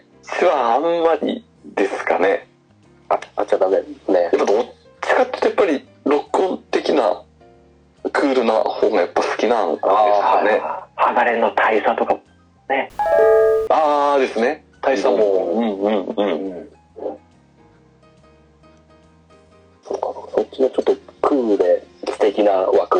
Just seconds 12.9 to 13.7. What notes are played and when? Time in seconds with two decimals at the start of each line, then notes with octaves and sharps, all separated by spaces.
12.99 G#5
13.06 E5
13.12 D5
13.19 A4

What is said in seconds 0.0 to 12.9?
ちはあんまりですかね。あ、あっちゃダメ。ね。やっぱどっちかっていうとやっぱり、ロックオン的な、クールな方がやっぱ好きなんですかね。ハガレンの大佐とか、ね。